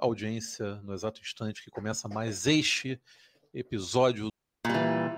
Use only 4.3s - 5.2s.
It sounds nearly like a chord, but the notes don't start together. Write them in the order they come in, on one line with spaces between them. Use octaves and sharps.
A#2 G3 E3